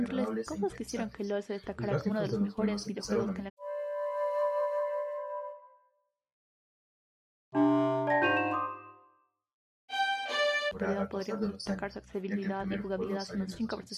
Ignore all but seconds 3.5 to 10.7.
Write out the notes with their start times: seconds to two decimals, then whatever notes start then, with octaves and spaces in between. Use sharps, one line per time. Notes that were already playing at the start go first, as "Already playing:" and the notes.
3.59 C5 D5 B5
7.55 C3 D4
8.07 D5 G5 A5 A#6
8.22 G#2 F4 G4 G6 D#7 F7
8.37 E7
8.51 C6 D6 D#6
9.92 G5
10.30 D5